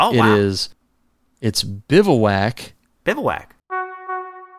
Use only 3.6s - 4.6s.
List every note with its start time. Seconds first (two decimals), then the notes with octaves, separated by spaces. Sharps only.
3.71 F#4
4.08 F#4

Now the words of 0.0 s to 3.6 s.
Oh, It wow. is. It's bivouac. bivouac.